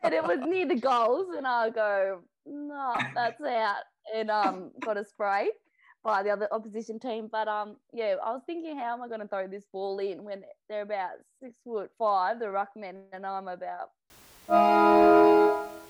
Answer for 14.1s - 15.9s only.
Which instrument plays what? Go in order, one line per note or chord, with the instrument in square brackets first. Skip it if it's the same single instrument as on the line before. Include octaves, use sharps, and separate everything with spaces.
[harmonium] G#3 E4 D#5 F5